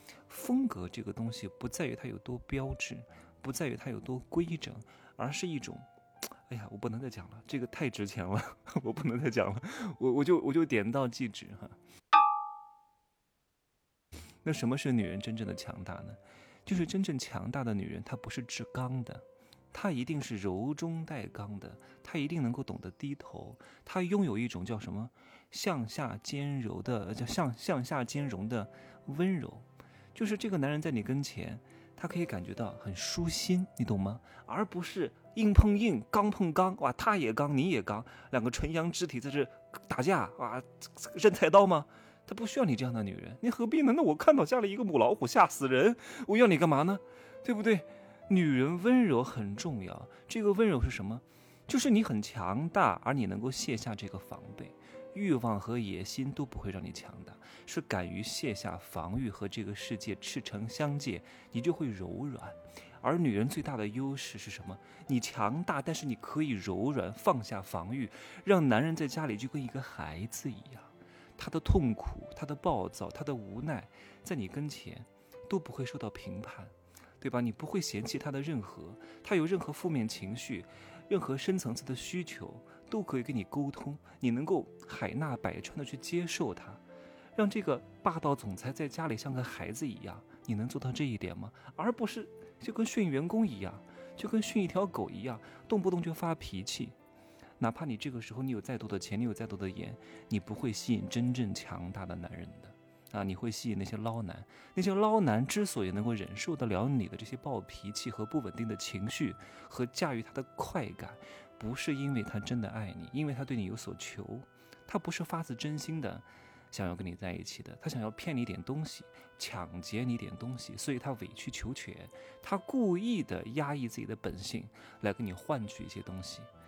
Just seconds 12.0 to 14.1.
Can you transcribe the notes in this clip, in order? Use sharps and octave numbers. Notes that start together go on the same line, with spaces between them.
G#5 A5 D6 D#6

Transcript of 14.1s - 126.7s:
那什么是女人真正的强大呢？就是真正强大的女人，她不是至刚的，他一定是柔中带刚的，他一定能够懂得低头，他拥有一种叫什么向下兼柔的，叫向向下兼容的温柔。就是这个男人在你跟前，他可以感觉到很舒心，你懂吗？而不是硬碰硬、刚碰刚，哇，他也刚，你也刚，两个纯阳肢体在这打架，哇，扔菜刀吗？他不需要你这样的女人，你何必呢？那我看到家里一个母老虎，吓死人！我要你干嘛呢？对不对？女人温柔很重要，这个温柔是什么？就是你很强大，而你能够卸下这个防备，欲望和野心都不会让你强大，是敢于卸下防御和这个世界赤诚相见，你就会柔软。而女人最大的优势是什么？你强大，但是你可以柔软，放下防御，让男人在家里就跟一个孩子一样。他的痛苦，他的暴躁，他的无奈，在你跟前都不会受到评判，对吧？你不会嫌弃他的任何，他有任何负面情绪，任何深层次的需求，都可以跟你沟通，你能够海纳百川的去接受他，让这个霸道总裁在家里像个孩子一样，你能做到这一点吗？而不是就跟训员工一样，就跟训一条狗一样，动不动就发脾气。哪怕你这个时候你有再多的钱，你有再多的颜，你不会吸引真正强大的男人的，啊，你会吸引那些捞男。那些捞男之所以能够忍受得了你的这些暴脾气和不稳定的情绪和驾驭他的快感，不是因为他真的爱你，因为他对你有所求，他不是发自真心的想要跟你在一起的，他想要骗你点东西，抢劫你点东西，所以他委曲求全，他故意的压抑自己的本性来跟你换取一些东西。